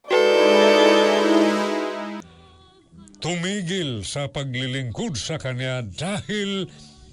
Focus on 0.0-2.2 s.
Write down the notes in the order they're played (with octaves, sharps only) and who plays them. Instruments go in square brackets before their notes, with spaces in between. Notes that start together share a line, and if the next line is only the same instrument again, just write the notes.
[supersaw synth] G#3 D#4 E4 [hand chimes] F#4 B4 [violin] A4 G6 [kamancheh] D5